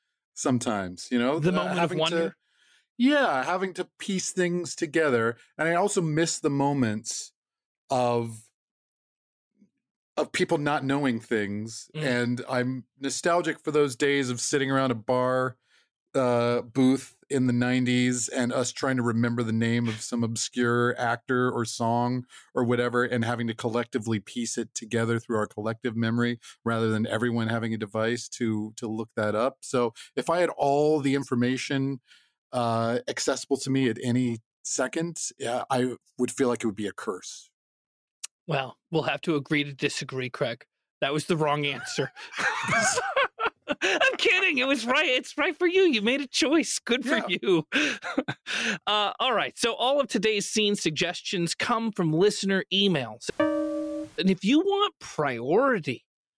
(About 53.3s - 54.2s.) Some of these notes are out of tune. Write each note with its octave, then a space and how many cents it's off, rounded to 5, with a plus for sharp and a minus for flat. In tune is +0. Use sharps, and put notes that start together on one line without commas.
D#4 +0 D5 -15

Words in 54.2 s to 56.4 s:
And if you want priority,